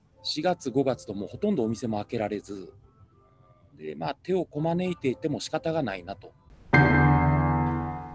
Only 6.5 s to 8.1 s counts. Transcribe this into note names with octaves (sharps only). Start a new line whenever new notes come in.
E2 D3 G6 C7